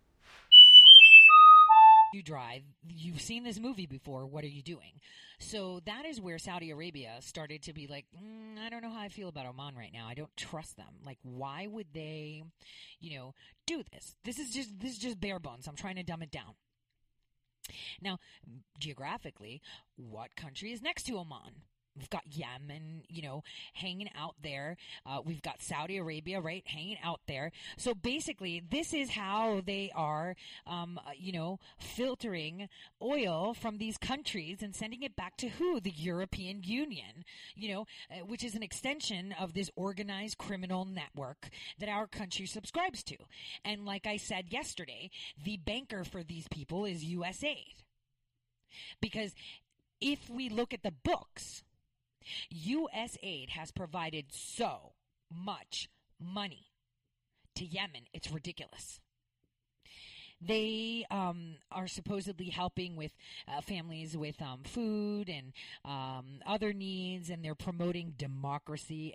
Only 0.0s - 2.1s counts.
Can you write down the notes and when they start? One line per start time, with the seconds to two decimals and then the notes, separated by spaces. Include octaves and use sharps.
0.52 F#7
0.86 G7
1.00 E7
1.29 D#6
1.69 A5